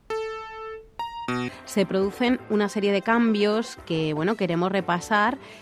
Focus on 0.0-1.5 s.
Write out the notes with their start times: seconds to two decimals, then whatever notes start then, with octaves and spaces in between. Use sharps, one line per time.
0.10 A4
0.99 A#5
1.28 B2